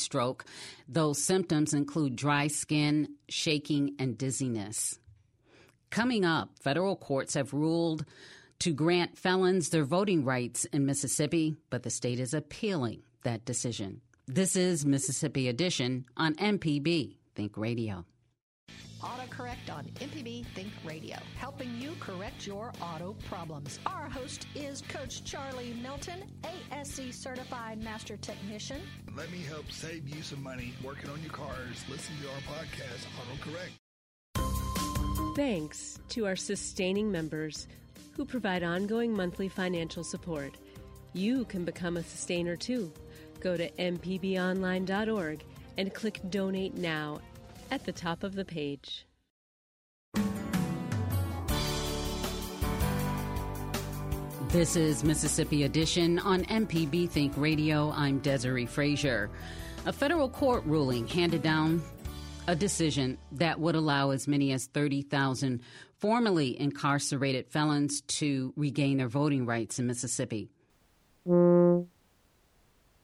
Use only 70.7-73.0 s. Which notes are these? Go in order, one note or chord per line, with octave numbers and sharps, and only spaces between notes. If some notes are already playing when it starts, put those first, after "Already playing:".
F3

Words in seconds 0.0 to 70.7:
stroke. Those symptoms include dry skin, shaking, and dizziness. Coming up, federal courts have ruled to grant felons their voting rights in Mississippi, but the state is appealing that decision. This is Mississippi Edition on MPB Think Radio. AutoCorrect on MPB Think Radio, helping you correct your auto problems. Our host is Coach Charlie Milton, ASE certified master technician. Let me help save you some money working on your cars. Listen to our podcast, AutoCorrect. Thanks to our sustaining members who provide ongoing monthly financial support. You can become a sustainer too. Go to mpbonline.org and click Donate Now at the top of the page. This is Mississippi Edition on MPB Think Radio. I'm Desare Frazier. A federal court ruling handed down a decision that would allow as many as 30,000 formerly incarcerated felons to regain their voting rights in Mississippi.